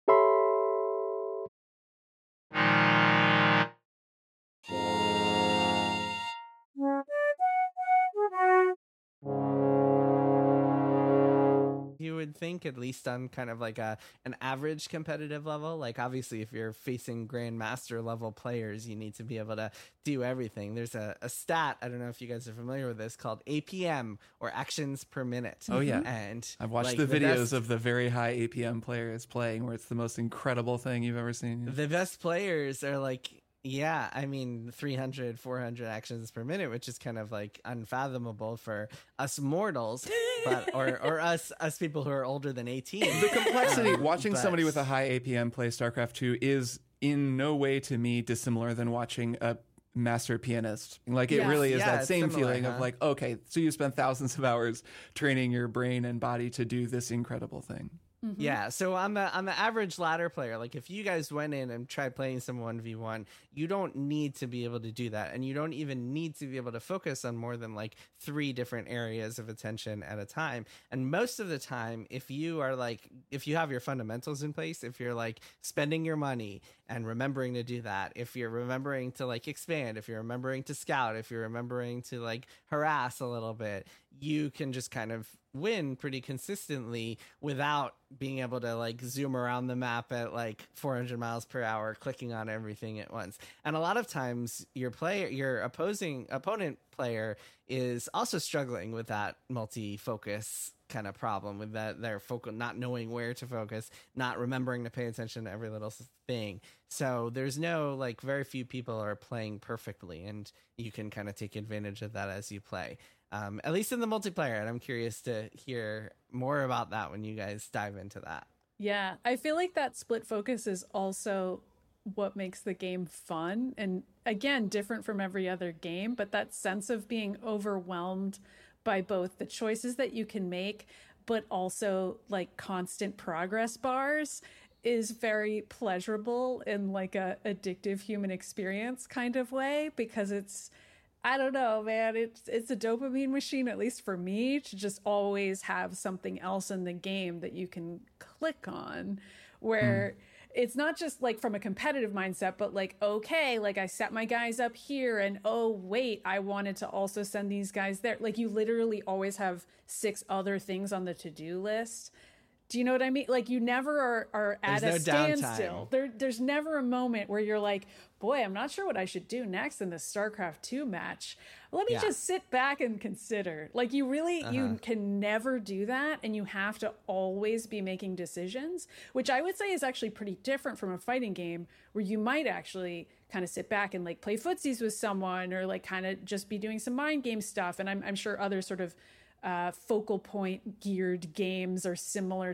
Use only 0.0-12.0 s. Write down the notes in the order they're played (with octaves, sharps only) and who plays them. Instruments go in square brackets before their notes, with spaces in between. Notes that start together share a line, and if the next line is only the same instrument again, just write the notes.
[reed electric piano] G4 A4 C#5 E5 B5 C6
[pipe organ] A#2 D#3 F3 G#3 D#4
[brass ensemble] F2 G#2 [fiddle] F5 A#5
[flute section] C#4
D5
F#5
F#5
G#4
F#4
[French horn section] G#2 C#3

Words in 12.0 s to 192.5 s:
you would think, at least on kind of like a an average competitive level. Like obviously, if you're facing grandmaster level players, you need to be able to do everything. There's a, a stat I don't know if you guys are familiar with this called APM or actions per minute. Oh, yeah. and I've watched like, the videos best- of the very high APM player is playing where it's the most incredible thing you've ever seen. the best players are like yeah i mean 300 400 actions per minute which is kind of like unfathomable for us mortals but or or us us people who are older than 18 the complexity um, watching But- somebody with a high APM play StarCraft 2 is in no way to me dissimilar than watching a master pianist. Like it Yeah. really is Yeah, that same similar, feeling huh? of like, okay, so you spent thousands of hours training your brain and body to do this incredible thing. Mm-hmm. Yeah, so on the on the average ladder player, like if you guys went in and tried playing some one v one, you don't need to be able to do that, and you don't even need to be able to focus on more than like three different areas of attention at a time. And most of the time, if you are like if you have your fundamentals in place, if you're like spending your money and remembering to do that, if you're remembering to like expand, if you're remembering to scout, if you're remembering to like harass a little bit, you can just kind of win pretty consistently without being able to like zoom around the map at like 400 miles per hour clicking on everything at once and a lot of times your player your opposing opponent player is also struggling with that multi-focus kind of problem with that they're focal not knowing where to focus, not remembering to pay attention to every little thing. So there's no like very few people are playing perfectly, and you can kind of take advantage of that as you play. Um, at least in the multiplayer, and I'm curious to hear more about that when you guys dive into that. Yeah, I feel like that split focus is also what makes the game fun and again different from every other game but that sense of being overwhelmed by both the choices that you can make but also like constant progress bars is very pleasurable in like a addictive human experience kind of way because it's I don't know, man. It's it's a dopamine machine, at least for me, to just always have something else in the game that you can click on. Where mm. it's not just like from a competitive mindset, but like, okay, like I set my guys up here, and oh wait, I wanted to also send these guys there. Like you literally always have six other things on the to do list do you know what I mean? Like you never are, are at there's a no standstill. There, there's never a moment where you're like, boy, I'm not sure what I should do next in this StarCraft 2 match. Let me yeah. just sit back and consider. Like you really, uh-huh. you can never do that. And you have to always be making decisions, which I would say is actually pretty different from a fighting game where you might actually kind of sit back and like play footsies with someone or like kind of just be doing some mind game stuff. And I'm, I'm sure other sort of uh, focal point geared games are similar